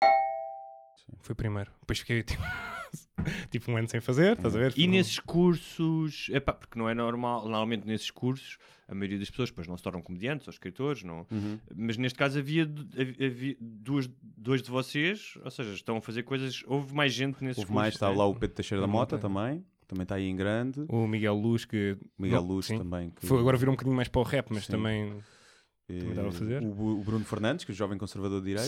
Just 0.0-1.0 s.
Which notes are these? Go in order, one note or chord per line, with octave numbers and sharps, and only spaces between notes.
E5 G5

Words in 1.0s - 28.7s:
sim. foi primeiro. Depois fiquei tipo, tipo um ano sem fazer, estás a ver? E nesses cursos, epá, porque não é normal, normalmente nesses cursos, a maioria das pessoas depois não se tornam comediantes ou escritores, não, Uhum. mas neste caso havia, havia, duas, dois de vocês, ou seja, estão a fazer coisas, houve mais gente nesses Houve mais, cursos. estava né? lá o Pedro Teixeira da Mota também. Também está aí em grande. O Miguel Luz, que. Miguel Luz sim. também. que- Foi, agora virou um bocadinho mais para o rap, mas Sim. também. Também estava a fazer. O, Bruno Fernandes, que é o jovem conservador de direita.